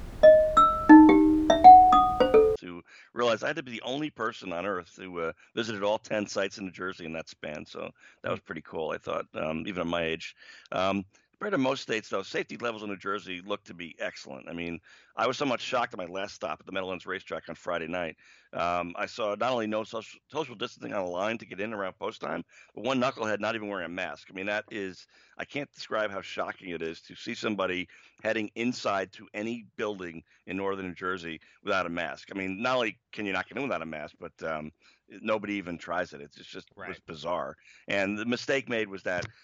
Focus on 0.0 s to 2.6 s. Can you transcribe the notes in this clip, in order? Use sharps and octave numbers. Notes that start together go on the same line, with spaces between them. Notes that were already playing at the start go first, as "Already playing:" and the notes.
D#5
E6
D#4
G4
E5
F#5
D#6
C5
A4